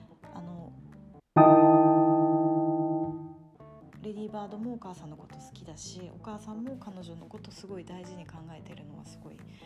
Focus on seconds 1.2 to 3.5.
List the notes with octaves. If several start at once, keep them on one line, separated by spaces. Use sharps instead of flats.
D#3 D#4 E4 G5 A5 D#6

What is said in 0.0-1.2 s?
あの